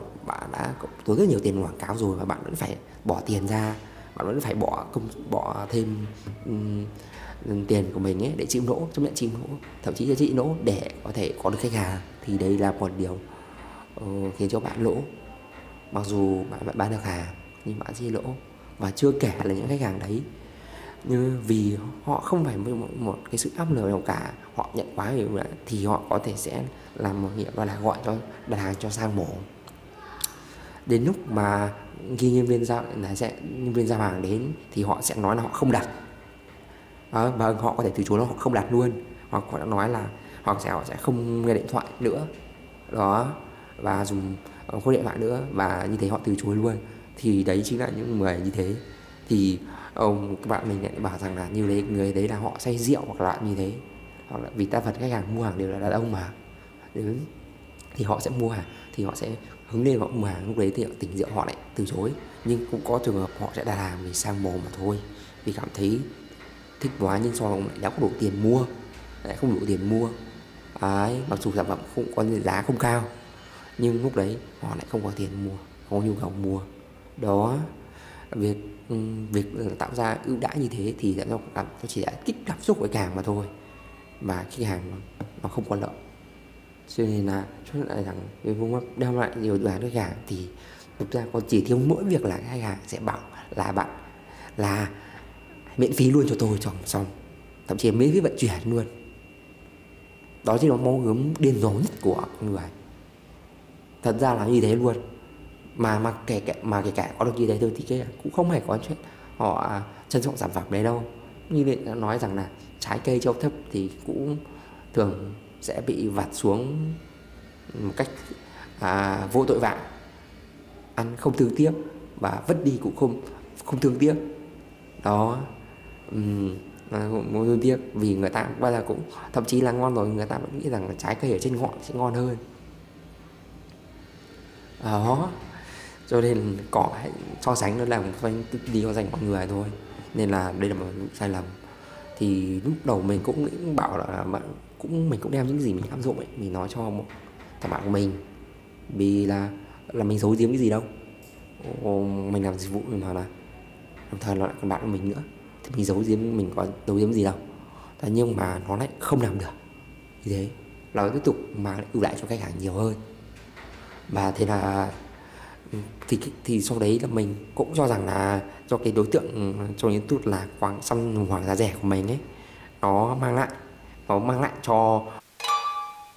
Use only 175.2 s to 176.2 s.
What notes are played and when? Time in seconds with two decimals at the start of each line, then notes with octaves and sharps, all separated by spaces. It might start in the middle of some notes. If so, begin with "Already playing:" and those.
175.40 G#5
175.44 B5
175.48 D6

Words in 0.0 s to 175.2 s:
bạn đã tốn rất nhiều tiền quảng cáo rồi và bạn vẫn phải bỏ tiền ra bạn vẫn phải bỏ công bỏ thêm um, tiền của mình ấy để chịu lỗ chấp nhận chịu lỗ thậm chí là chịu lỗ để có thể có được khách hàng thì đây là một điều uh, khiến cho bạn lỗ. Mặc dù bạn vẫn bán được hàng nhưng bạn sẽ lỗ. Và chưa kể là những khách hàng đấy như vì họ không phải một, một cái sự áp lực nào cả họ nhận quá nhiều thì họ có thể sẽ làm một nghĩa là gọi cho đặt hàng cho sang mổ đến lúc mà khi nhân viên giao là sẽ nhân viên giao hàng đến thì họ sẽ nói là họ không đặt. À, và họ có thể từ chối là họ không đặt luôn hoặc họ đã nói là hoặc sẽ họ sẽ không nghe điện thoại nữa. Đó và dùng ờ, khuôn điện thoại nữa và như thế họ từ chối luôn. Thì đấy chính là những người như thế. Thì ông, các bạn mình lại bảo rằng là như đấy người đấy là họ say rượu hoặc là như thế. Hoặc là vì ta phần khách hàng mua hàng đều là đàn ông mà. Đúng. thì họ sẽ mua hàng, thì họ sẽ hứng lên họ mua hàng. Lúc đấy thì tỉnh rượu, họ lại từ chối. Nhưng cũng có trường hợp họ sẽ đặt hàng vì sang mồm mà thôi. Vì cảm thấy thích quá nhưng sau đó lại đã có đủ tiền mua. Lại không đủ tiền mua. Ấy mặc dù sản phẩm không có giá không cao nhưng lúc đấy họ lại không có tiền mua không có nhu cầu mua. Đó việc ừ, việc tạo ra ưu đãi như thế thì sẽ nó chỉ là kích cảm xúc của càng mà thôi. Mà khách hàng nó, nó không có lợi. Cho nên là cho nên là rằng cái vương mắt đem lại nhiều đoàn khách hàng thì thực ra còn chỉ thiếu mỗi việc là khách hàng sẽ bảo là bạn là miễn phí luôn cho tôi trong xong. Thậm chí miễn phí vận chuyển luôn. Đó chính là mong hướng điên rồ nhất của người thật ra là như thế luôn. Mà mà kể cả mà kể cả có được như thế thôi thì cái cũng không hề có chuyện họ à, trân trọng sản phẩm đấy đâu. Như định đã nói rằng là trái cây châu thấp thì cũng thường sẽ bị vặt xuống một cách à, vô tội vạ. Ăn không thương tiếc và vứt đi cũng không không thương tiếc. Đó. Um, không thương tiếc vì người ta bao giờ cũng thậm chí là ngon rồi người ta vẫn nghĩ rằng là trái cây ở trên ngọn sẽ ngon hơn. À, đó cho nên có so sánh nó là một doanh đi có dành mọi người thôi. Nên là đây là một sai lầm. Thì lúc đầu mình cũng cũng bảo là bạn cũng mình cũng đem những gì mình áp dụng ấy mình nói cho một thằng bạn của mình. Vì là là mình giấu giếm cái gì đâu. Ồ, mình làm dịch vụ mà là đồng thời là lại còn bạn của mình nữa. Thì mình giấu giếm mình có giấu giếm gì đâu. Thế nhưng mà nó lại không làm được. Như thế. Nó tiếp tục mà lại ưu đãi cho khách hàng nhiều hơn và thế là thì thì sau đấy là mình cũng cho rằng là do cái đối tượng cho những tút là khoảng xăm hoàng giá rẻ của mình ấy nó mang lại nó mang lại cho